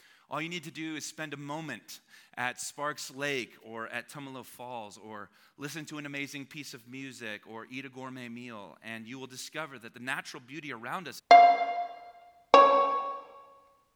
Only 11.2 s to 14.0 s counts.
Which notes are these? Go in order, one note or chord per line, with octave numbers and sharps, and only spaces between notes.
F5
C#5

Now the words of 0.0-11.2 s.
all you need to do is spend a moment at Sparks Lake or at Tumalo Falls or listen to an amazing piece of music or eat a gourmet meal, and you will discover that the natural beauty around us